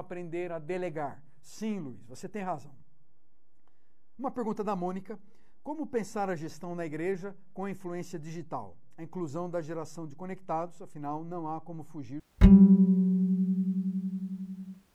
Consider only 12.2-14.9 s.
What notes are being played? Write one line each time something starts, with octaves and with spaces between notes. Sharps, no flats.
F#3 G3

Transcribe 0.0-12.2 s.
aprender a delegar. Sim, Luiz, você tem razão. Uma pergunta da Mônica: como pensar a gestão na igreja com a influência digital? A inclusão da geração de conectados, afinal, não há como fugir